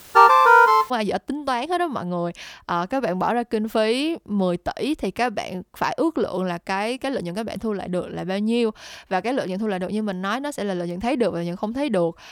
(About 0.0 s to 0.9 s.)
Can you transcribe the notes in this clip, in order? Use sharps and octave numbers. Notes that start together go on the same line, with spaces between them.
G4 A#4 A5 F6
C5 A5 D6
A#4 B4
A4 C6